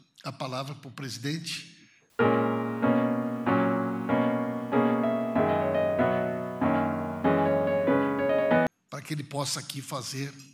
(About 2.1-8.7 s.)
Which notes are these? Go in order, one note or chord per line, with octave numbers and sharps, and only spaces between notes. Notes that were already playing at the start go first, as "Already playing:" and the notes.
A#2 G#3 C#4 A#4
B2 A#3 C#4
A#2 F#3 C#4
B2 A#3 C#4
B2 A#3 C#4 G#4
E5
F#2 D#3 G#3 E5
D#5
C#5
D#5
B2 F#3 B3 E5
F#2 D#3 A#3 C#4
F#2 E3 G#3 C#4 D#5
C#5
C#5
C#3 G#3 C#4 B4
C#5
D#5
C#5
E3 B3 D#5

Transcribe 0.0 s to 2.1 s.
a palavra para o presidente,